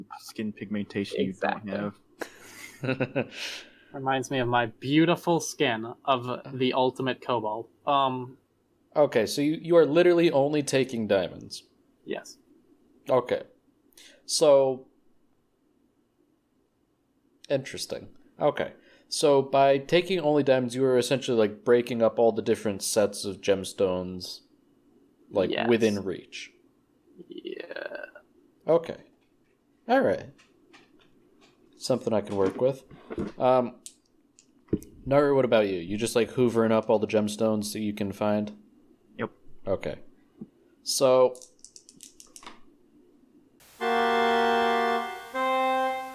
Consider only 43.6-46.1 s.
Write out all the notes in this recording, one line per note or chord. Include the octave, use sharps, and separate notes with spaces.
A#3 F#4 G4 A5 C6
C4 C5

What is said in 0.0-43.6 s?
the skin pigmentation Exactly. you don't have. Reminds me of my beautiful skin of the ultimate kobold. Um, okay, so you, you are literally only taking diamonds. yes. Okay. So interesting. Okay. So by taking only diamonds you are essentially like breaking up all the different sets of gemstones like Yes. within reach. Yeah. Okay. All right. Something I can work with. Um Naru, what about you? You just like hoovering up all the gemstones that you can find? Yep. Okay. So